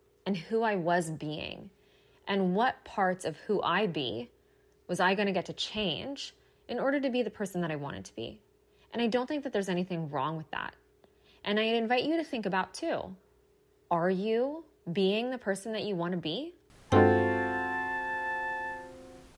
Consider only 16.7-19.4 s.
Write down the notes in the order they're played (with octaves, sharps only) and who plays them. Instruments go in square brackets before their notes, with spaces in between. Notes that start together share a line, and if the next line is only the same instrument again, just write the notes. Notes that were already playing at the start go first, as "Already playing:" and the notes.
[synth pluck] G2 G#3 [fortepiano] C4 F4 F#4 [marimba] A4 G5 [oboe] A5